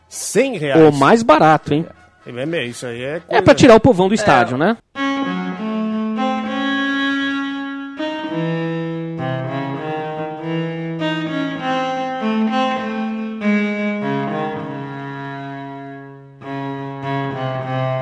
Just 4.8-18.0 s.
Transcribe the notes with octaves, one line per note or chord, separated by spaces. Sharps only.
C#4
F#3
A3
C4
C#4
D#4
E3
C3
C#3
D#3
E3
D#4
C#4
C4
A3
C4
A3
G#3
C#3
D#3
C#3
C#3
C#3
C3
C3